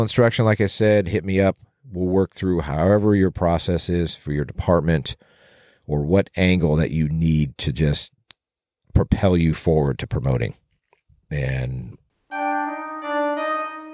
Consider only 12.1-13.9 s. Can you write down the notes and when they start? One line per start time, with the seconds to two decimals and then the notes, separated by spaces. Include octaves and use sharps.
12.32 D4 G5
12.66 D#4
13.02 D4 D5
13.36 D#4 D#5